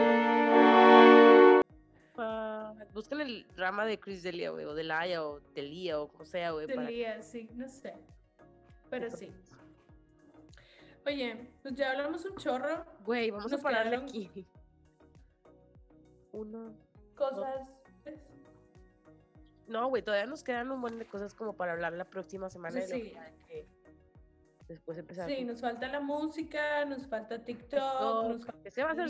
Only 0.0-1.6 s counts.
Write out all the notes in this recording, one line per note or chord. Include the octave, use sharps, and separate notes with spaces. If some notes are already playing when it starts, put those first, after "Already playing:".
Already playing: A#3 D4 A4
A#3 D4 F#4 A4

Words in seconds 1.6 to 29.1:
ah, busquen el drama de Chris Delia, güey, o de Laia, o de Lía, o como sea, güey. para- Delia, sí, no sé. Pero sí. Oye, pues ya hablamos un chorro. Güey, vamos Nos a pararle quedaron- aquí. Uno. Cosas. pues, No, güey, todavía nos quedan un buen de cosas como para hablar la próxima semana. Sí, ya que después empezar. Sí, nos falta la música, nos falta TikTok, TikTok, nos falta Ese va a ser